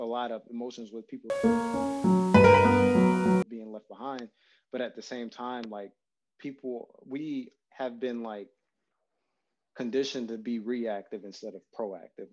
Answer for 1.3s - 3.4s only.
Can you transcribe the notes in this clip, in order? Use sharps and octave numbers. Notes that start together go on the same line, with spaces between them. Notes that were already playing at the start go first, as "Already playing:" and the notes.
Already playing: C#5
A#3
C#4
F#3
G2 B4
A#4
B4
B3
F#3
F#3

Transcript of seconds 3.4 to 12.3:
being left behind, but at the same time, like people, we have been like conditioned to be reactive instead of proactive.